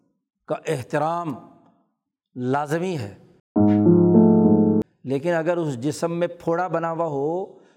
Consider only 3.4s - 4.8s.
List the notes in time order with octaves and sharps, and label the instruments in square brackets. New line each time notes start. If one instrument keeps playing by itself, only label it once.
[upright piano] G#2
F3
A3
G#2